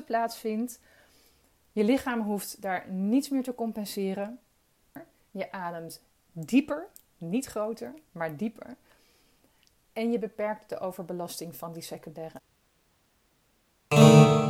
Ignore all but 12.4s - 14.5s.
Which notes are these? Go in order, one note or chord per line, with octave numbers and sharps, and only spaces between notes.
D3 D#3 A3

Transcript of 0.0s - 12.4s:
plaatsvindt. Je lichaam hoeft daar niets meer te compenseren. Je ademt dieper, niet groter, maar dieper. En je beperkt de overbelasting van die secundaire